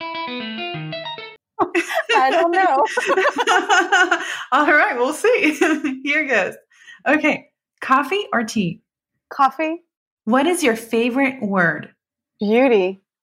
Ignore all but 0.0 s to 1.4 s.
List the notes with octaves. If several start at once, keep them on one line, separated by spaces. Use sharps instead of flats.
E4
E4
B3
A3
F4
D#3
E5
A#5
A4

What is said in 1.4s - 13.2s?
I don't know. all right, we'll see. Here goes. Okay, coffee or tea? Coffee. What is your favorite word? Beauty.